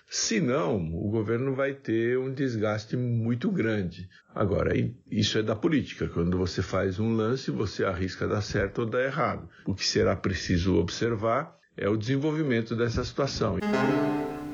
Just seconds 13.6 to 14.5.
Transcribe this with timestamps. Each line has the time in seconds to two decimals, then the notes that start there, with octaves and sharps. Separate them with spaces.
13.61 G#3
13.73 C3
13.84 D3